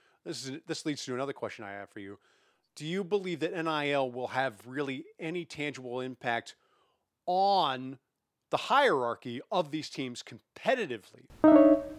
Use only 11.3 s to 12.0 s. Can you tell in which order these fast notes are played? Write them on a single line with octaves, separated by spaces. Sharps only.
D#4 E5 D4 C#5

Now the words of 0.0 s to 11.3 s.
This is this leads to another question I have for you do you believe that NIL will have really any tangible impact on the hierarchy of these teams competitively?